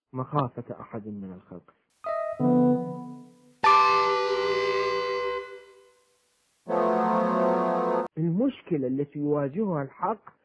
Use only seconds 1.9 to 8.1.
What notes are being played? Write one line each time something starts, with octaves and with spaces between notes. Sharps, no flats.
D#5 E5 D#6
D3 F3 B3
G4 B4 A5 C6 D6
F3 F#3 A3 B3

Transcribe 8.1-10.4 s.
المشكلة التي يواجهها الحق